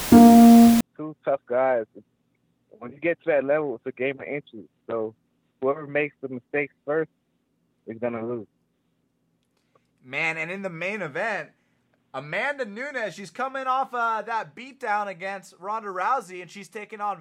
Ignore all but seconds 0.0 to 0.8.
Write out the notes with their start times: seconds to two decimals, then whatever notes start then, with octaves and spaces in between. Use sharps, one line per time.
0.12 A#3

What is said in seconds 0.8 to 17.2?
Two tough guys. When you get to that level, it's a game of inches. So whoever makes the mistakes first is gonna lose. Man, and in the main event, Amanda Nunes, she's coming off uh, that beatdown against Ronda Rousey, and she's taking on